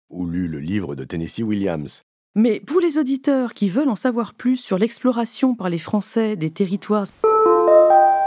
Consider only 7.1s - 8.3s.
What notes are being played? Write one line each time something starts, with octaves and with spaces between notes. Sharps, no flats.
A4
F4
D#5
G5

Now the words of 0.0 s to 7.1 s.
Ou lu le livre de Tennessee Williams. Mais pour les auditeurs qui veulent en savoir plus sur l'exploration par les Français des territoires